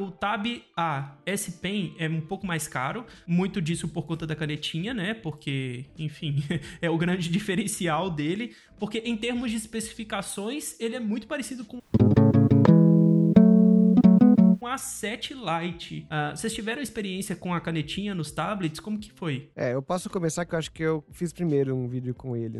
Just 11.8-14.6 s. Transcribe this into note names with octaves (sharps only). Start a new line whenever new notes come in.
A2
G#2 B2
D3
A2 C#3
A2 C#3
A2 C#3
E3 G#3
F#3 A3
B3
F#3 A3
G#3 B3
F#3 A3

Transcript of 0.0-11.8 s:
O Tab A S Pen é um pouco mais caro, muito disso por conta da canetinha, né, porque, enfim, é o grande diferencial dele, porque em termos de especificações, ele é muito parecido com